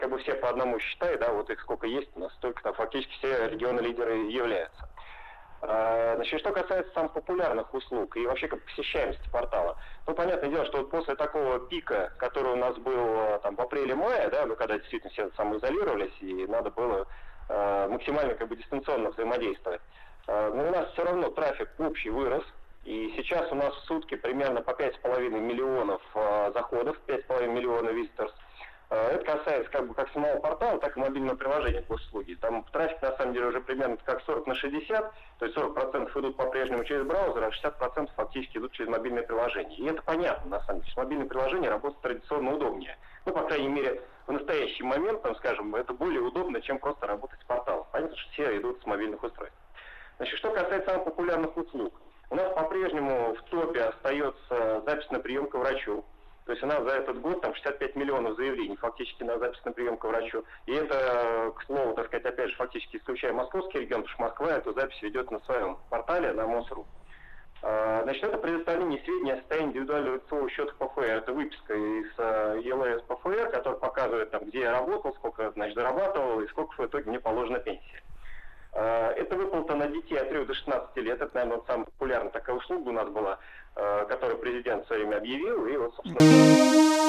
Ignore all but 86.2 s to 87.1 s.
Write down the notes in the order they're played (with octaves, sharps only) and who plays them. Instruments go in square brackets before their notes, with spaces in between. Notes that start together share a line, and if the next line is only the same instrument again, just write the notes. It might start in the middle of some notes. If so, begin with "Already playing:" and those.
Already playing: [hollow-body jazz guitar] D#3 [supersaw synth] D#4
[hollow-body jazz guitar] C4